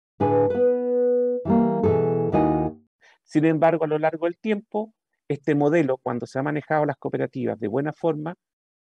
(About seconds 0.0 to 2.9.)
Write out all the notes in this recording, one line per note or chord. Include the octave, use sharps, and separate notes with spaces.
A2 D3 D4 G#4 B4 G#5
B3 B4
E3 G3 A#3
B2 E3 F3 G#4 A4
D#2 D#3 E4 F#4 D#5 G#5